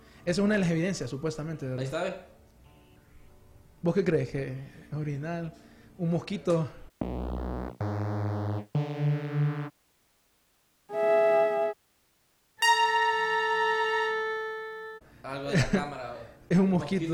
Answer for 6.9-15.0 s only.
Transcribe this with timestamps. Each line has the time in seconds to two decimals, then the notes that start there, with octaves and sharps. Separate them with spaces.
7.01 B1
7.80 G#2
8.75 D3
10.94 G#4 E5
12.62 A4 A#5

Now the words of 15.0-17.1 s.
Algo de la cámara. Es un mosquito.